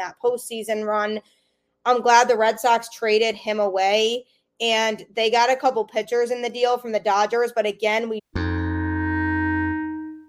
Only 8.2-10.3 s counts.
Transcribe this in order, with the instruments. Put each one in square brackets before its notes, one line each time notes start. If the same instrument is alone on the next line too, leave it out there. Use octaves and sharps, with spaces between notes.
[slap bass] F2 [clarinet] D#4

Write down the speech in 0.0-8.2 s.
that postseason run. I'm glad the Red Sox traded him away and they got a couple pitchers in the deal from the Dodgers, but again, we